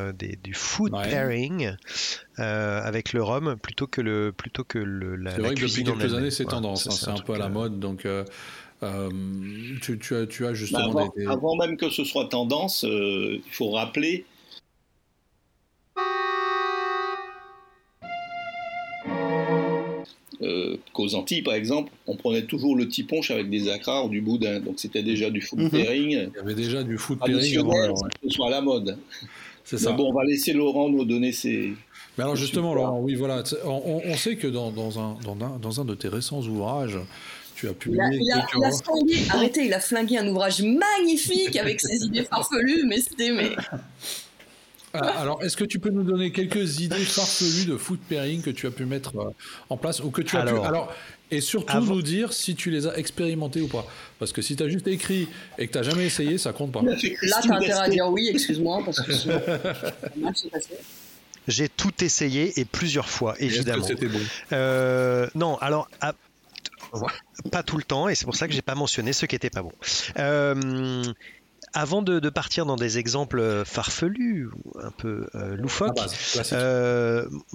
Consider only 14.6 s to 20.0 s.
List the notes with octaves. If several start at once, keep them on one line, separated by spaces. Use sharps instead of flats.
F#4 G4 D#6
F5
E3 C#4 A#4